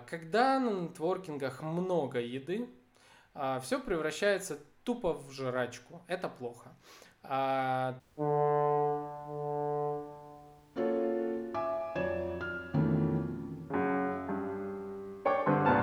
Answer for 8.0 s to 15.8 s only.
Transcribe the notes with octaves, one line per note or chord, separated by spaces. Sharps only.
D3
D3
A#3 C#4 F4 F#4 A4 C#5
E5 G#5 D6
F2 F#3 C#5 D5 G#6 E7
F6
F2 B2 D#3 E3 A3 C#4
F#2 C#3
G2
D4 C#5 G5 C#6 D6
G2 D3 C4 B4 C6
C2 A#2 B3 C5 A5 F6